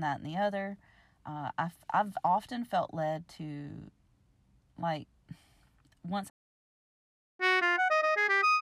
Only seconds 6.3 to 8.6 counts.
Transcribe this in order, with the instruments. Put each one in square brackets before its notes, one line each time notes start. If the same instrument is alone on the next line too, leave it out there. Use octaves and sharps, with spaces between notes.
[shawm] F#4
F4
F#5
D#5
D#5
G#4
G4
D#6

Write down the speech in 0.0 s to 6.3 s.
that and the other. Uh, I've, I've often felt led to like once